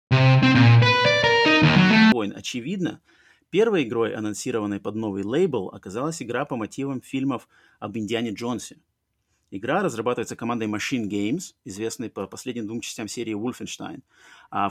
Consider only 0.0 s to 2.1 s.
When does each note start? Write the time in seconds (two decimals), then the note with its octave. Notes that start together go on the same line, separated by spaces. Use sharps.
0.12 C3
0.43 C4
0.55 A#2
0.82 B4
1.06 D5
1.24 A#4
1.46 D#4
1.63 D#2
1.76 F#3
1.90 A3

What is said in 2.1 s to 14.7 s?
войн очевидна, первой игрой, анонсированной под новый лейбл, оказалась игра по мотивам фильмов об Индиане Джонсе– Игра разрабатывается командой Machine Games, известной по последним двум частям серии Wolfenstein. А